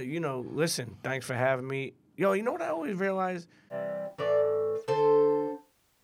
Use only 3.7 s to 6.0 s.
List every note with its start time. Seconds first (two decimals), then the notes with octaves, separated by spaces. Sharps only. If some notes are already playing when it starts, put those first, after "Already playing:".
Already playing: C3 E3 G3
4.18 A2 E3 D5
4.88 D3 A4 C5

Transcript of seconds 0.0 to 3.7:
You know, listen. Thanks for having me. Yo, you know what I always realize